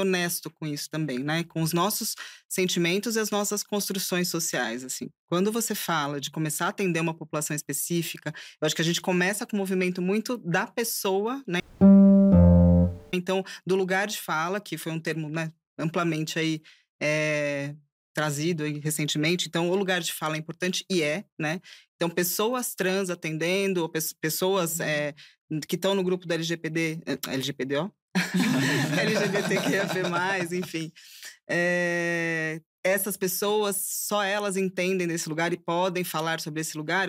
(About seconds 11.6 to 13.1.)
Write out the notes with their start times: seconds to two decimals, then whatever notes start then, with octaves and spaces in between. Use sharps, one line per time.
11.81 G3
12.32 F2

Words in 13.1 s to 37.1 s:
Então, do lugar de fala, que foi um termo, né, amplamente aí é, trazido aí recentemente. Então, o lugar de fala é importante e é, né? Então, pessoas trans atendendo, pessoas é, que estão no grupo da LGPD, LGPD, ó, LGBTQIA+, enfim. É, essas pessoas, só elas entendem desse lugar e podem falar sobre esse lugar.